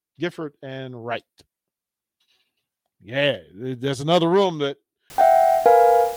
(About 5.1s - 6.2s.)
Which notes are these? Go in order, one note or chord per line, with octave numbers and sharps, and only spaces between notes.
E5 F#5 G5
A#4 B4 F5 G#5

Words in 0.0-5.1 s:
Gifford, and Wright. Yeah, there's another room that